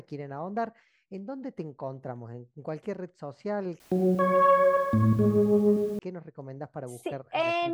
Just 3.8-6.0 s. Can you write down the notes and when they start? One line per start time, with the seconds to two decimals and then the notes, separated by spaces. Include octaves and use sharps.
3.92 F#3
4.19 C#5
4.93 A2
5.19 G#3